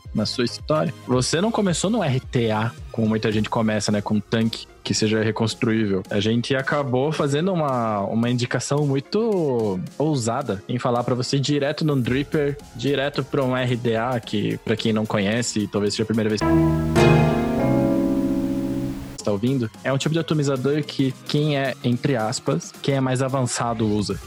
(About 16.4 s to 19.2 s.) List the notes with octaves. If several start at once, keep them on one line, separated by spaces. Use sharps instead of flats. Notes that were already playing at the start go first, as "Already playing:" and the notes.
D#2 E4
C3 D#3 A3 A#3 F4 G#4
C2 C#4 E4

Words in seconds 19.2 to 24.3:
que está ouvindo, é um tipo de atomizador que quem é, entre aspas, quem é mais avançado usa.